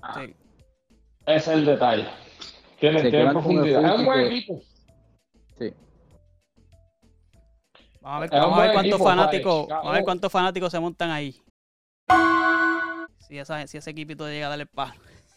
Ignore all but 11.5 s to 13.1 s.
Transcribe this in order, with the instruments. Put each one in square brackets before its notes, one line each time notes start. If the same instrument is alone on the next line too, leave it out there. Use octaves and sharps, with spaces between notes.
[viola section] E4 [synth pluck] F#5 [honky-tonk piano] C6 C#6 [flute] F#6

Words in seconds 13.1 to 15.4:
Si, esa, si ese equipito llega a darle palo.